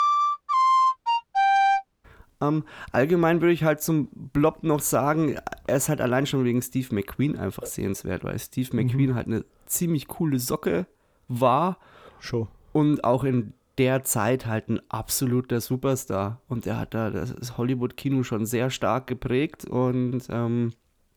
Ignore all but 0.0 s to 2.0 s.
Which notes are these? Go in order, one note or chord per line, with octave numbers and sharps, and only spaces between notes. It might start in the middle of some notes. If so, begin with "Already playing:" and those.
Already playing: D6
D6
C6
A#5
G5